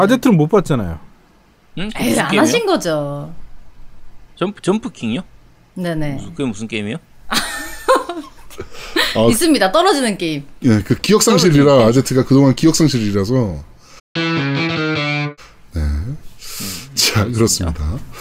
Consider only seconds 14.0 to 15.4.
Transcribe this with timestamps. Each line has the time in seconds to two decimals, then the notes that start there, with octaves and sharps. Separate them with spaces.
14.17 E3
14.37 C#3
14.57 E3
14.70 E3
14.77 D#3
14.96 D3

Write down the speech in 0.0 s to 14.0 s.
아제트는 못 봤잖아요. 응? 에이, 무슨 안 게임이요? 하신 거죠. 점프 점프킹이요? 네네. 그게 무슨 게임이요? 아, 있습니다. 떨어지는 게임. 예, 그 기억상실이라 아제트가 그동안 기억상실이라서